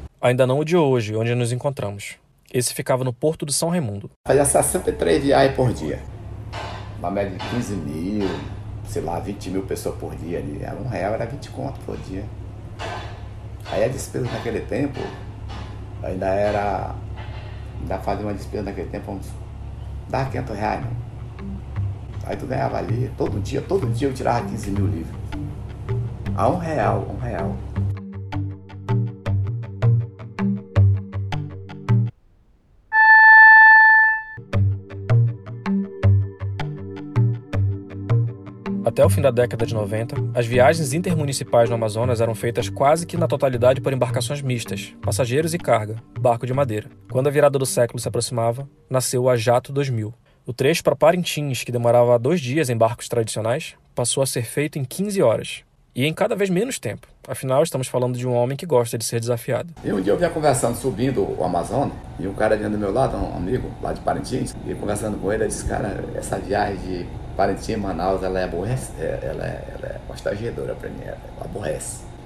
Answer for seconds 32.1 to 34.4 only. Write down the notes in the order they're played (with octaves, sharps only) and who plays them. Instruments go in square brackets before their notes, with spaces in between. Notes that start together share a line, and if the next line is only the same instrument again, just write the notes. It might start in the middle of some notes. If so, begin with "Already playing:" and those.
[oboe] A5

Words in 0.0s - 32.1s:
Ainda não o de hoje, onde nos encontramos. Esse ficava no Porto do São Raimundo. Fazia 63 viagens por dia. Uma média de 15 mil, sei lá, 20 mil pessoas por dia ali. Era um real, era 20 conto por dia. Aí a despesa naquele tempo ainda era. Ainda fazia uma despesa naquele tempo, uns. dava 500 reais, né? Aí tu ganhava ali, todo dia, todo dia eu tirava 15 mil livros. A um real, um real.